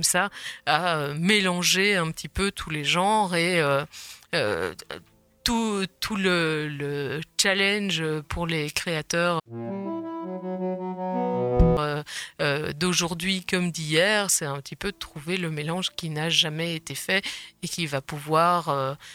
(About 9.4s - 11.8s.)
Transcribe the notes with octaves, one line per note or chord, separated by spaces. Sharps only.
A#2
G3
E4
E4
F#3
F#3
F#3
F#3
F#3
B3
B2
B3
E3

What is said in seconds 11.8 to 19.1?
euh, euh, d'aujourd'hui comme d'hier, c'est un petit peu de trouver le mélange qui n'a jamais été fait et qui va pouvoir euh,